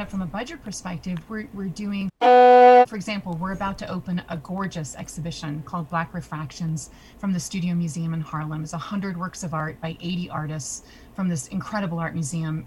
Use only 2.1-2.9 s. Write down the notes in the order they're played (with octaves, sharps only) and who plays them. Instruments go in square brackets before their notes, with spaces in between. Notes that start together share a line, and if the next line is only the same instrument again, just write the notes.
[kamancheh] B3